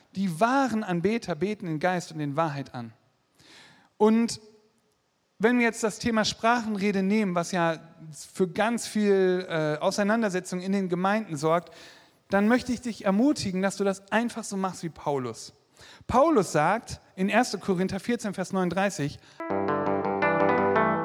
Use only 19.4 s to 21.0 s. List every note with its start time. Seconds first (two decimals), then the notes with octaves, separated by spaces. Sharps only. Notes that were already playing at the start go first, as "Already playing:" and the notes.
Already playing: E4
19.50 G2
19.68 D3
19.86 G2
20.05 G2
20.22 E3 D4
20.40 G2
20.49 B3
20.58 G2
20.76 E3 A3